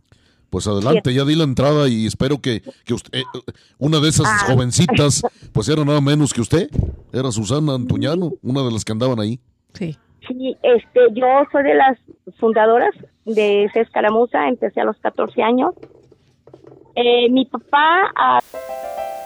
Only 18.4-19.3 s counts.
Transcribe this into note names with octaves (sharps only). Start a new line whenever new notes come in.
C5 E5
E5 G5
D5 F5
E5 G5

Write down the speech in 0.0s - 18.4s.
Pues adelante, ya di la entrada y espero que, usted, eh, una de esas ah. jovencitas, pues era nada menos que usted, era Susana Antuñano, una de las que andaban ahí. Sí. Sí, este, yo soy de las fundadoras de esa escaramuza, empecé a los 14 años. Eh, mi papá, a